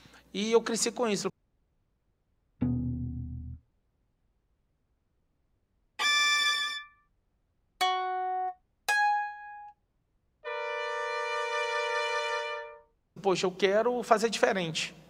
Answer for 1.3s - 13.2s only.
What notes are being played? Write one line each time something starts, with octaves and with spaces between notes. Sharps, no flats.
D#1 B2 B3 C#4
D6 A6
F#4
G#5
A#4 B4 D5